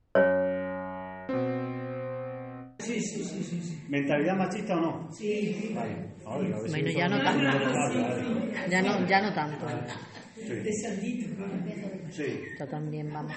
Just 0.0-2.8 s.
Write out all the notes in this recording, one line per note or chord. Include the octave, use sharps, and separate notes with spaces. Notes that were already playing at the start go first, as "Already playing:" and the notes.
F#2 C#5
B2 C4